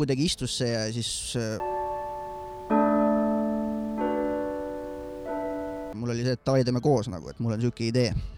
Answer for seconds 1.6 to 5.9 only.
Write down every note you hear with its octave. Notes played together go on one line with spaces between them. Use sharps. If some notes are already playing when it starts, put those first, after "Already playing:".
Already playing: F#4 D5 A5
A3 D4 A4 D5
D4 F#4 B4 D5
D4 B4 E5